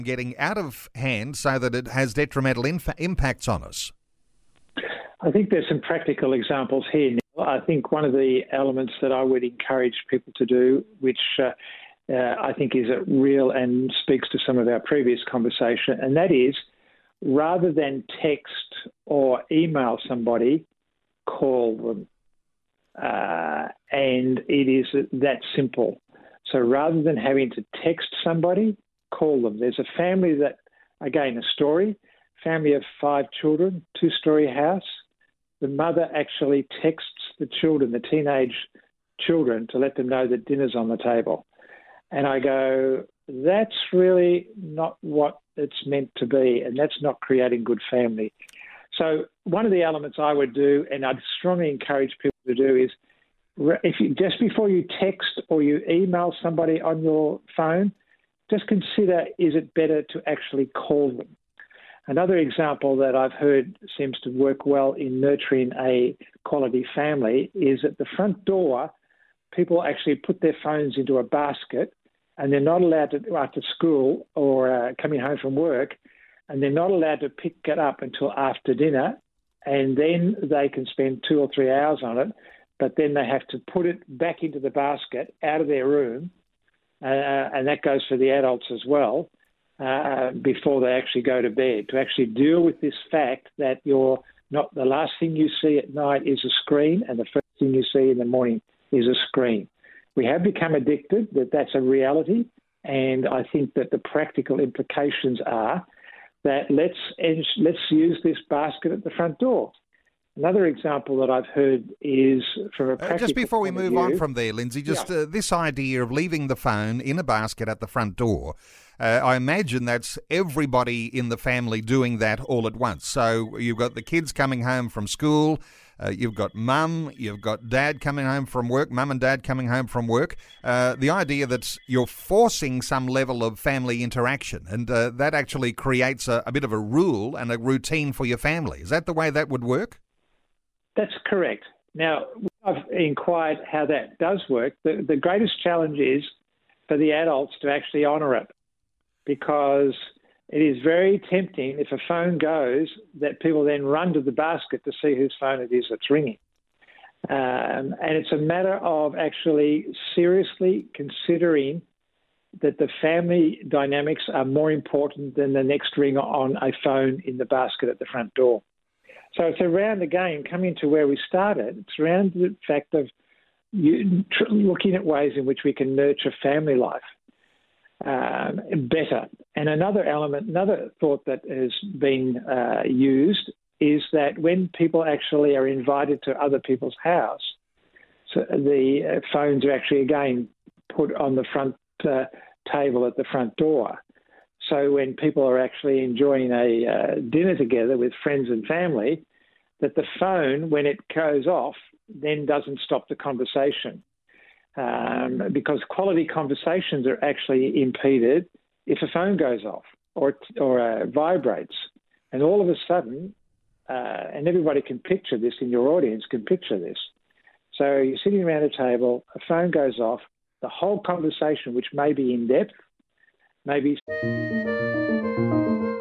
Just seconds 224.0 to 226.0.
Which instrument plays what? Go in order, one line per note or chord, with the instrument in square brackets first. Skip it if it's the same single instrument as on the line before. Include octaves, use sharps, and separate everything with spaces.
[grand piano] A#4 [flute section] D#5
[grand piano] A#2
D#4
A3
[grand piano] A#4 [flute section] D5
[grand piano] A#2
D#4
A3
[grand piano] A#4 [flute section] C5
[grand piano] A#2
D#4
A3
A#4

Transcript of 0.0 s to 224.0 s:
getting out of hand so that it has detrimental inf- impacts on us? I think there's some practical examples here. I think one of the elements that I would encourage people to do, which uh, uh, I think is a real and speaks to some of our previous conversation, and that is rather than text or email somebody, call them. Uh, and it is that simple. So rather than having to text somebody, call them. There's a family that, again, a story, family of five children, two story house. The mother actually texts the children, the teenage children, to let them know that dinner's on the table. And I go, that's really not what it's meant to be, and that's not creating good family. So, one of the elements I would do, and I'd strongly encourage people to do, is if you, just before you text or you email somebody on your phone, just consider is it better to actually call them? Another example that I've heard seems to work well in nurturing a quality family is at the front door, people actually put their phones into a basket and they're not allowed to, after school or uh, coming home from work, and they're not allowed to pick it up until after dinner. And then they can spend two or three hours on it, but then they have to put it back into the basket out of their room. Uh, and that goes for the adults as well uh, before they actually go to bed, to actually deal with this fact that you're not the last thing you see at night is a screen, and the first thing you see in the morning is a screen. We have become addicted, that that's a reality, and I think that the practical implications are that let's let's use this basket at the front door. Another example that I've heard is from a uh, just before we move view, on from there, Lindsay, just yeah. uh, this idea of leaving the phone in a basket at the front door. Uh, I imagine that's everybody in the family doing that all at once. So you've got the kids coming home from school, uh, you've got mum, you've got dad coming home from work, mum and dad coming home from work. Uh, the idea that you're forcing some level of family interaction, and uh, that actually creates a, a bit of a rule and a routine for your family. Is that the way that would work? That's correct. Now, I've inquired how that does work. The, the greatest challenge is for the adults to actually honour it because it is very tempting if a phone goes that people then run to the basket to see whose phone it is that's ringing. Um, and it's a matter of actually seriously considering that the family dynamics are more important than the next ring on a phone in the basket at the front door. So it's around again coming to where we started. It's around the fact of you, tr- looking at ways in which we can nurture family life um, better. And another element, another thought that has been uh, used is that when people actually are invited to other people's house, so the uh, phones are actually again put on the front uh, table at the front door. So when people are actually enjoying a uh, dinner together with friends and family, that the phone, when it goes off, then doesn't stop the conversation. Um, because quality conversations are actually impeded if a phone goes off or, or uh, vibrates. And all of a sudden, uh, and everybody can picture this in your audience, can picture this. So you're sitting around a table, a phone goes off, the whole conversation, which may be in depth, maybe